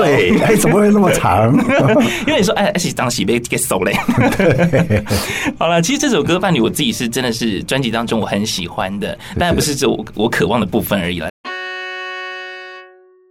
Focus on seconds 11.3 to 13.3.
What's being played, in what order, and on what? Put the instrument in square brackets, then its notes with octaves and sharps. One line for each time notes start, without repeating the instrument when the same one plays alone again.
[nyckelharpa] F#4 C#5